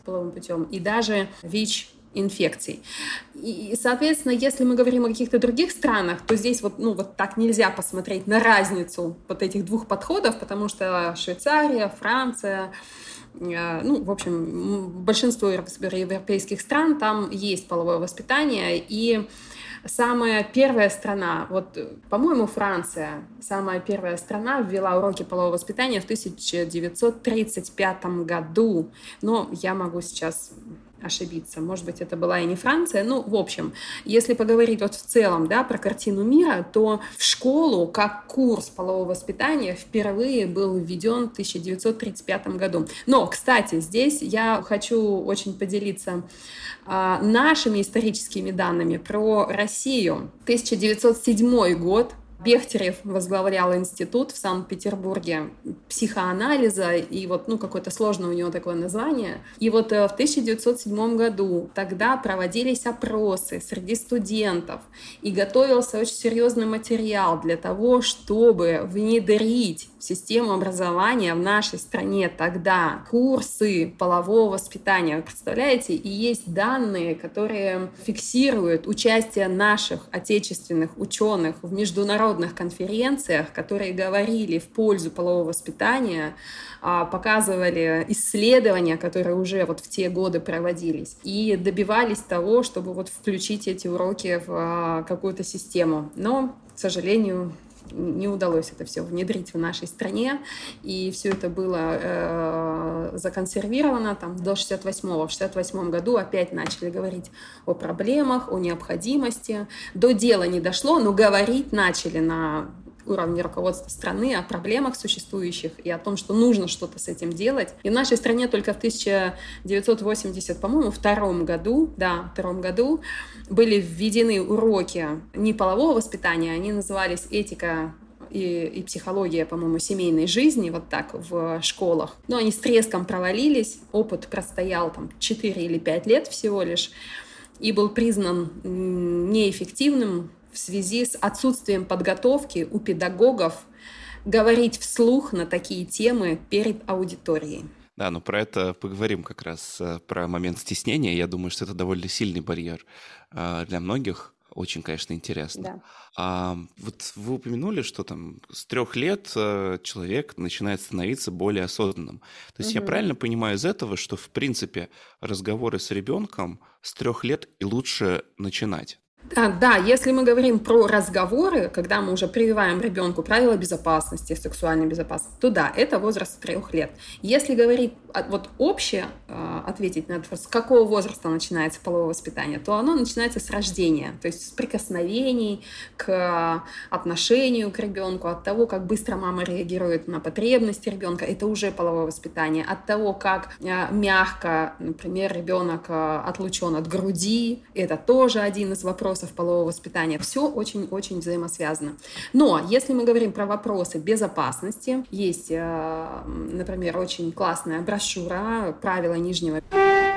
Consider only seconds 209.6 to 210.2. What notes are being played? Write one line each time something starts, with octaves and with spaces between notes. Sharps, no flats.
G4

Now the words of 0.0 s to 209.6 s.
половым путем, и даже ВИЧ инфекций. И, соответственно, если мы говорим о каких-то других странах, то здесь вот, ну, вот так нельзя посмотреть на разницу вот этих двух подходов, потому что Швейцария, Франция, ну, в общем, большинство европейских стран, там есть половое воспитание, и самая первая страна, вот, по-моему, Франция, самая первая страна ввела уроки полового воспитания в 1935 году, но я могу сейчас ошибиться. Может быть, это была и не Франция. Ну, в общем, если поговорить вот в целом да, про картину мира, то в школу как курс полового воспитания впервые был введен в 1935 году. Но, кстати, здесь я хочу очень поделиться а, нашими историческими данными про Россию. 1907 год Бехтерев возглавлял институт в Санкт-Петербурге психоанализа, и вот, ну, какое-то сложное у него такое название. И вот э, в 1907 году тогда проводились опросы среди студентов, и готовился очень серьезный материал для того, чтобы внедрить систему образования в нашей стране тогда курсы полового воспитания. Представляете? И есть данные, которые фиксируют участие наших отечественных ученых в международных конференциях, которые говорили в пользу полового воспитания, а, показывали исследования, которые уже вот в те годы проводились, и добивались того, чтобы вот включить эти уроки в а, какую-то систему. Но, к сожалению, не удалось это все внедрить в нашей стране, и все это было э, законсервировано там до 68-го. В 68 году опять начали говорить о проблемах, о необходимости. До дела не дошло, но говорить начали на уровне руководства страны о проблемах существующих и о том, что нужно что-то с этим делать. И в нашей стране только в 1980, по-моему, втором году, да, втором году были введены уроки не полового воспитания, они назывались этика и, и психология, по-моему, семейной жизни, вот так, в школах. Но они с треском провалились, опыт простоял там 4 или 5 лет всего лишь, и был признан неэффективным в связи с отсутствием подготовки у педагогов говорить вслух на такие темы перед аудиторией. Да, ну про это поговорим как раз, э, про момент стеснения. Я думаю, что это довольно сильный барьер э, для многих. Очень, конечно, интересно. Да. А, вот вы упомянули, что там с трех лет э, человек начинает становиться более осознанным. То есть угу. я правильно понимаю из этого, что в принципе разговоры с ребенком с трех лет и лучше начинать? Да, да, если мы говорим про разговоры, когда мы уже прививаем ребенку правила безопасности, сексуальной безопасности, то да, это возраст трех лет. Если говорить вот общее, а, ответить на вопрос, с какого возраста начинается половое воспитание, то оно начинается с рождения, то есть с прикосновений к отношению к ребенку, от того, как быстро мама реагирует на потребности ребенка, это уже половое воспитание, от того, как а, мягко, например, ребенок а, отлучен от груди, это тоже один из вопросов, вопросов полового воспитания. Все очень-очень взаимосвязано. Но если мы говорим про вопросы безопасности, есть, э, например, очень классная брошюра «Правила нижнего